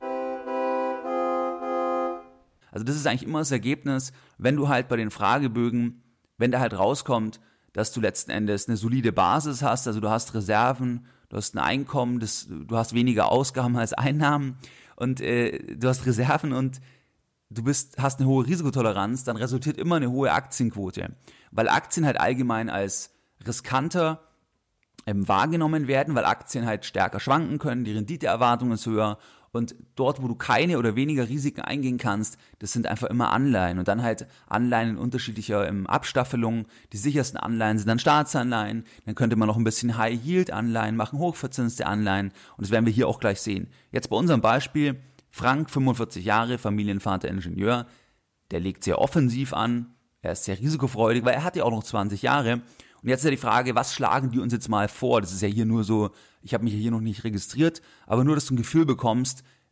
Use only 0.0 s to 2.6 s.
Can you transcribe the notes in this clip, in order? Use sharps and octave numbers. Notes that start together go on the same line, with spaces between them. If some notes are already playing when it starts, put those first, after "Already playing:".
Already playing: C4 E4 G4 B4
C4 E4 G4 B4
C4 F4 G#4
C4 F4 G#4